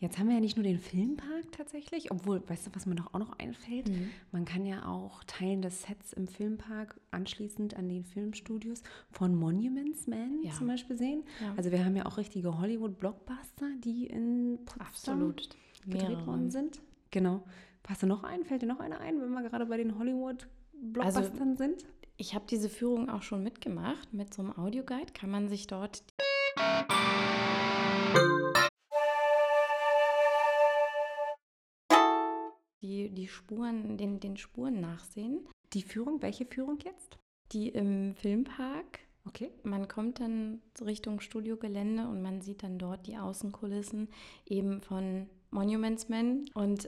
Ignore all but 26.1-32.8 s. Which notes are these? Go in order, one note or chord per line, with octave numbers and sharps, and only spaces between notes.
C#5
C#4 E5
G3 A3 D6
D3 F3 C5
C#2 F4 D5 E6 A#6
D5 A5
E4 F#4 G#4 A4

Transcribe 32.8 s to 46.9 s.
die, die Spuren, den, den Spuren nachsehen. Die Führung, welche Führung jetzt? Die im Filmpark. Okay. Man kommt dann Richtung Studiogelände und man sieht dann dort die Außenkulissen eben von Monuments Men und